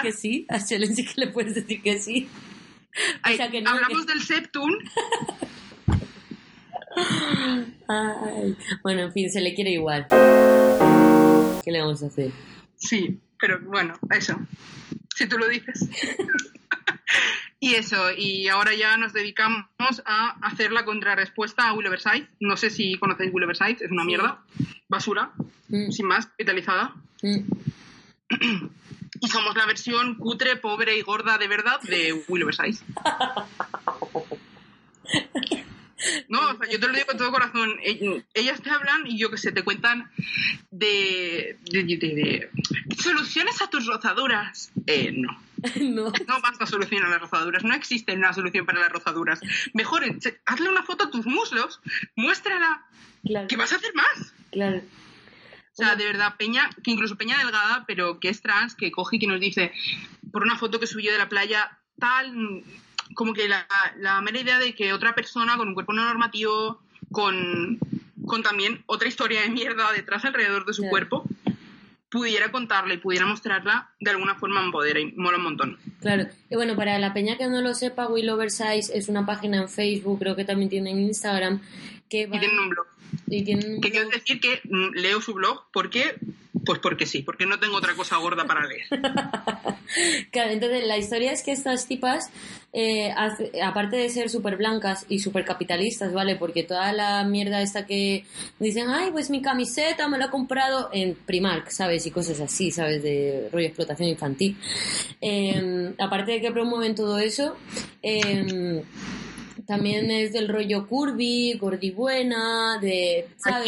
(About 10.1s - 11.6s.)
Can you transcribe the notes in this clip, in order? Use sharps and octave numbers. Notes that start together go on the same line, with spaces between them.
A3 C4 F#4 C5 D#5
D#3 F#3 A#3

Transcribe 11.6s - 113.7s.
¿Qué le vamos a hacer? Sí, pero bueno, eso. Si tú lo dices. y eso, y ahora ya nos dedicamos a hacer la contrarrespuesta a Will Oversight. No sé si conocéis Will Oversight, es una mierda. Basura, Mm, sin más, capitalizada. mm. Y somos la versión cutre, pobre y gorda de verdad de Will Oversight. No, o sea, yo te lo digo con todo corazón. Ell- Ellas te hablan y yo que sé, te cuentan de, de, de- de- soluciones a tus rozaduras. Eh, no. No. No basta solución a las rozaduras. No existe una solución para las rozaduras. Mejor, se- hazle una foto a tus muslos, muéstrala. Claro, ¿Qué vas a hacer más? claro. O sea, de verdad, Peña, que incluso Peña Delgada, pero que es trans, que coge y que nos dice, por una foto que subió de la playa, tal, como que la, la mera idea de que otra persona con un cuerpo no normativo, con, con también otra historia de mierda detrás alrededor de su Claro. cuerpo, pudiera contarla y pudiera mostrarla, de alguna forma empodera y mola un montón. Claro. Y bueno, para la peña que no lo sepa, Will Oversize es una página en Facebook, creo que también tiene en Instagram, que va... Y tienen un blog. y tienen un Que quiero decir que mm, leo su blog, ¿por qué? Pues porque sí, porque no tengo otra cosa gorda para leer. Claro, entonces la historia es que estas tipas, eh, hace- aparte de ser súper blancas y súper capitalistas, ¿vale? Porque toda la mierda esta que dicen, ay, pues mi camiseta me la he comprado en Primark, ¿sabes? Y cosas así, ¿sabes? De rollo explotación infantil. Eh, aparte de que promueven todo eso, eh, también es del rollo curvy, gordibuena, de, ¿sabes?